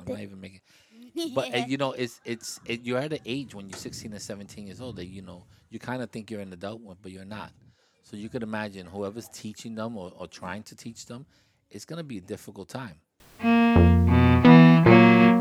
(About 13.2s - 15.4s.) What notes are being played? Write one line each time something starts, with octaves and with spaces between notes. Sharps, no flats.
A#3
F2
B2
E3 B3
A#2 F#3 A#3